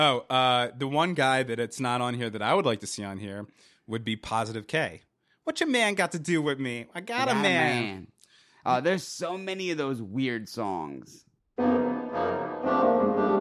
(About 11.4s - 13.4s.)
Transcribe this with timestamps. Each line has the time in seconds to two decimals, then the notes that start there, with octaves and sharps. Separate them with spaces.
11.58 F#2 C#3 F3 A#3 B3 D#4
12.11 F#2 C#3 F3 A#3 D#4
12.63 G#2 F3 A3 C4 D4 G4
12.81 A#3
12.99 G#3
13.16 F3 G3 A3 D4 G4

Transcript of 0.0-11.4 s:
Oh, uh, the one guy that it's not on here that I would like to see on here would be Positive K. What your man got to do with me? I got, a man. Uh, there's so many of those weird songs.